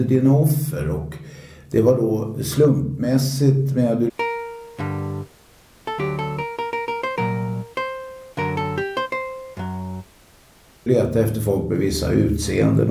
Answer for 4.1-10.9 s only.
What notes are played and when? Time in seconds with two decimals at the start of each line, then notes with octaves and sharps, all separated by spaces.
4.19 A#4
4.79 G2 D3 G3
5.87 A4
5.98 D2 D3 F#3 G4
6.19 A4
6.38 A#4
6.59 A#4
6.73 A#4
6.88 A#4
7.03 C5
7.18 C2 A#2 F#3 A#4
7.77 C5
8.37 F#2 D3 F#3 A#4
8.57 A4
8.78 G4
8.97 C5
9.12 C5
9.57 F#2 F#3